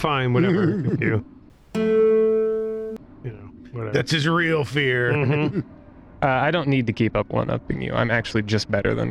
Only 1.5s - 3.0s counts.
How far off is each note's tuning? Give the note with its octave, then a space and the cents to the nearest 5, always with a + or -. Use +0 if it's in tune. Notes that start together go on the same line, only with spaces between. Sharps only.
A3 +0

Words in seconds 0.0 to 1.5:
fine, whatever. you,